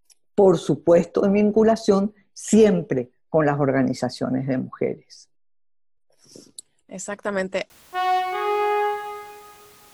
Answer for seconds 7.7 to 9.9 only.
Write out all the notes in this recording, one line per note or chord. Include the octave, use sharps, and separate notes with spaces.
F#4
G#4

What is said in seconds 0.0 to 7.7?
por supuesto, en vinculación siempre con las organizaciones de mujeres. Exactamente.